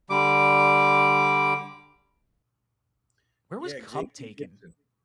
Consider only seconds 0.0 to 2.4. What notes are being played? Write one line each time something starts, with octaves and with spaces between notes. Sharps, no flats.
D3 G3 D6